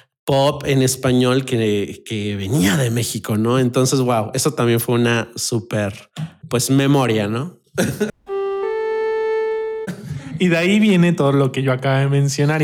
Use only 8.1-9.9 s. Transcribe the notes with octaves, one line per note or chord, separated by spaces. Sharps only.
G4
A4